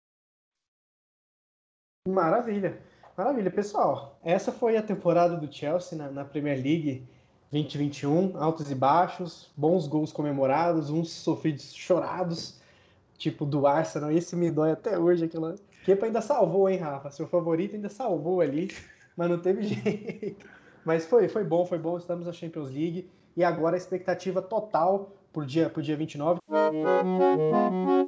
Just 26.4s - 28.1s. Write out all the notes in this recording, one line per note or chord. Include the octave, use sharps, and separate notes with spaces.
G#3 D#4 A#4 D#5
D#3
F#3 C#4 G#4 B4
F#3
C#4 F#4
D#3
G#3 B3 F4
F#3
C#4 F#4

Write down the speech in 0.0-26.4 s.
Maravilha, maravilha. Pessoal, essa foi a temporada do Chelsea na, na Premier League 2021, altos e baixos, bons gols comemorados, uns sofridos chorados, tipo do Arsenal. Esse me dói até hoje. Aquela... Kepa ainda salvou, hein, Rafa? Seu favorito ainda salvou ali, mas não teve jeito. Mas foi, foi bom, foi bom. Estamos na Champions League e agora a expectativa total por dia, por dia 29.